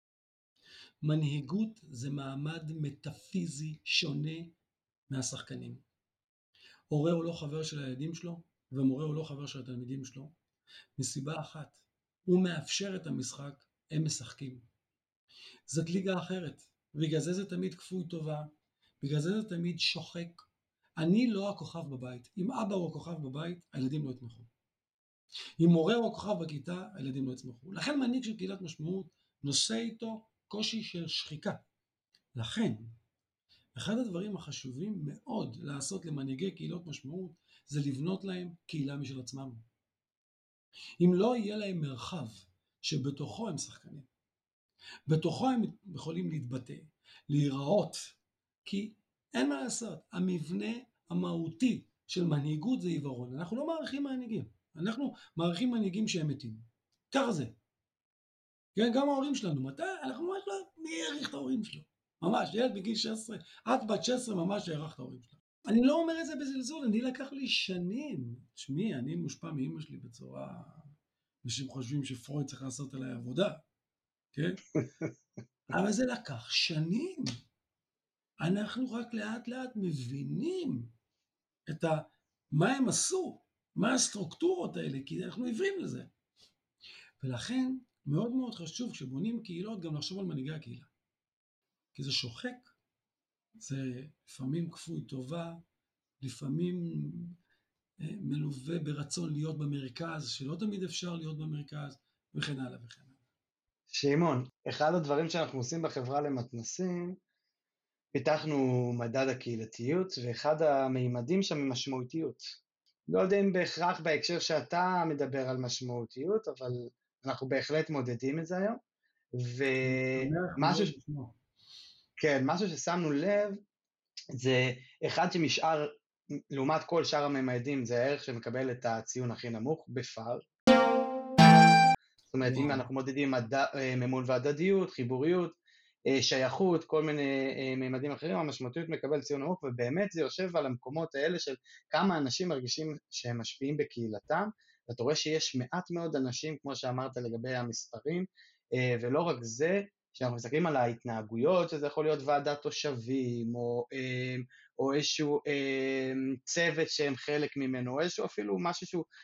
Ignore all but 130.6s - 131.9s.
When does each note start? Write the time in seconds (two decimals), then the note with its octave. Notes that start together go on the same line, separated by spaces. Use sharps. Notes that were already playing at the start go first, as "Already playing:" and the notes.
130.67 A#3 C4
131.38 E3 A3 G5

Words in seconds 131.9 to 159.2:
זאת אומרת, אם אנחנו מודדים מד... אה, ממול והדדיות, חיבוריות, שייכות, כל מיני אה, מימדים אחרים, המשמעותיות מקבל ציון נמוך, ובאמת זה יושב על המקומות האלה של כמה אנשים מרגישים שהם משפיעים בקהילתם, ואתה רואה שיש מעט מאוד אנשים, כמו שאמרת לגבי המספרים, אה, ולא רק זה, כשאנחנו מסתכלים על ההתנהגויות, שזה יכול להיות ועדת תושבים, או, או איזשהו צוות שהם חלק ממנו, או איזשהו אפילו משהו שהוא